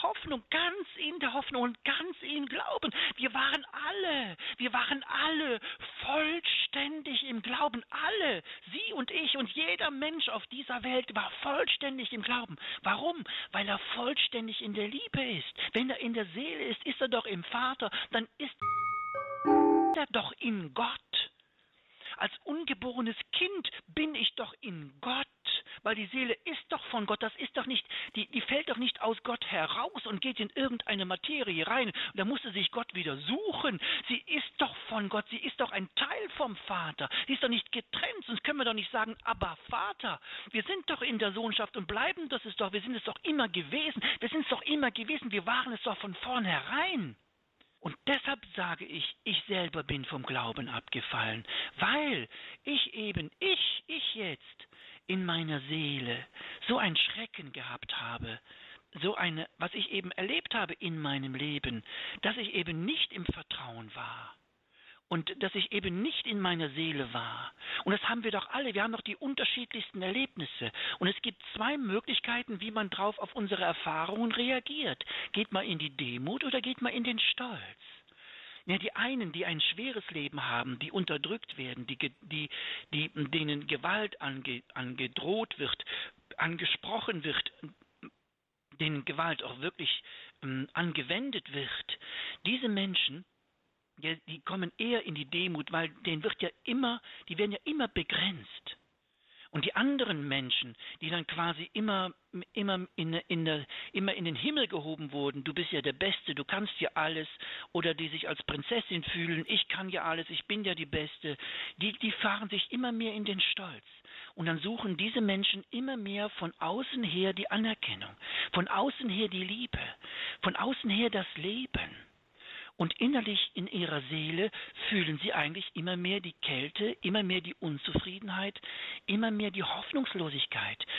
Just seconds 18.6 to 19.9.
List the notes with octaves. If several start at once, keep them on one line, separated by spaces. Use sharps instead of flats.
D#6 C#7
C#5 D6
D4 E4 F#4 G#4 G5 A5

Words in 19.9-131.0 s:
er doch in Gott. Als ungeborenes Kind bin ich doch in Gott weil die Seele ist doch von Gott, das ist doch nicht, die, die fällt doch nicht aus Gott heraus und geht in irgendeine Materie rein. da musste sich Gott wieder suchen. Sie ist doch von Gott, sie ist doch ein Teil vom Vater. Sie ist doch nicht getrennt, sonst können wir doch nicht sagen, aber Vater, wir sind doch in der Sohnschaft und bleiben das ist doch, wir sind es doch immer gewesen, wir sind es doch immer gewesen, wir waren es doch von vornherein. Und deshalb sage ich, ich selber bin vom Glauben abgefallen, weil ich eben, ich, ich jetzt, in meiner Seele so ein Schrecken gehabt habe, so eine, was ich eben erlebt habe in meinem Leben, dass ich eben nicht im Vertrauen war und dass ich eben nicht in meiner Seele war. Und das haben wir doch alle, wir haben doch die unterschiedlichsten Erlebnisse. Und es gibt zwei Möglichkeiten, wie man drauf auf unsere Erfahrungen reagiert. Geht man in die Demut oder geht man in den Stolz? Ja, die einen, die ein schweres Leben haben, die unterdrückt werden, die, die, die, denen Gewalt ange, angedroht wird, angesprochen wird, denen Gewalt auch wirklich ähm, angewendet wird, diese Menschen, ja, die kommen eher in die Demut, weil denen wird ja immer, die werden ja immer begrenzt. Und die anderen Menschen, die dann quasi immer, immer in, in der, immer in den Himmel gehoben wurden, du bist ja der Beste, du kannst ja alles, oder die sich als Prinzessin fühlen, ich kann ja alles, ich bin ja die Beste, die, die fahren sich immer mehr in den Stolz. Und dann suchen diese Menschen immer mehr von außen her die Anerkennung, von außen her die Liebe, von außen her das Leben. Und innerlich in ihrer Seele fühlen sie eigentlich immer mehr die Kälte, immer mehr die Unzufriedenheit, immer mehr die Hoffnungslosigkeit.